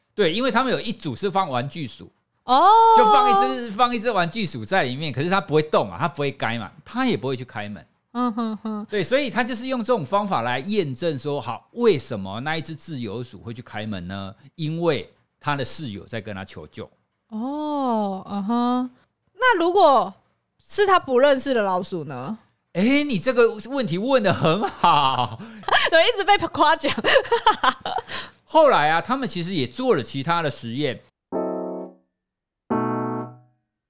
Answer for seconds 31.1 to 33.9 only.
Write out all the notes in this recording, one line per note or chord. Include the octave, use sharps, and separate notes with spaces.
F#3 C4 E4 A4 D#5
B2 A3 D#4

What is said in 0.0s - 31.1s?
对，因为他们有一组是放玩具鼠，哦，就放一只放一只玩具鼠在里面，可是它不会动啊，它不会该嘛，它也不会去开门。嗯哼哼，对，所以他就是用这种方法来验证说，好，为什么那一只自由鼠会去开门呢？因为他的室友在跟他求救。哦，嗯哼，那如果是他不认识的老鼠呢？哎，你这个问题问的很好， 我，一直被夸奖。后来啊，他们其实也做了其他的实验。